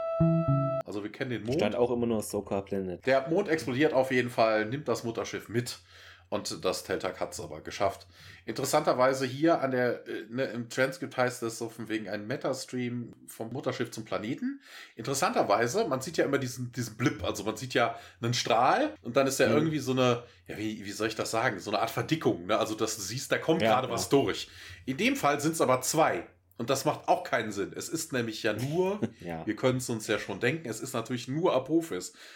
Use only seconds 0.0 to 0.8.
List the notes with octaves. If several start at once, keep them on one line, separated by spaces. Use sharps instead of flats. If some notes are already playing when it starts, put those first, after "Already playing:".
Already playing: E5
E3
C#3